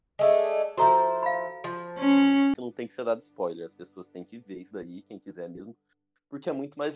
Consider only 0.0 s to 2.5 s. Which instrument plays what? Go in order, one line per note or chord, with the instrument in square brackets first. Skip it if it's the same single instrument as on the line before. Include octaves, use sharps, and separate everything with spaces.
[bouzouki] G#3 A3 D4
[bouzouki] F3 E4 C5 [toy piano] F#4 A4 A#5
[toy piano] F5 B5
[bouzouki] F3
[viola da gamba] C#4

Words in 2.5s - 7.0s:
que não tem que ser dado spoiler. As pessoas têm que ver isso daí, quem quiser mesmo. Porque é muito mais